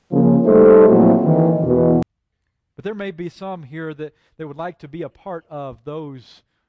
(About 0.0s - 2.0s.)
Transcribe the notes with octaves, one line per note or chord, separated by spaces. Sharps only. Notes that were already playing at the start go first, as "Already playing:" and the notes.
C#3 F3 A#3
G3 A3 D#4 A4 C5
A#2 F3 F#3 C4 E4 F#4
D#3 E3
E2 B2 E3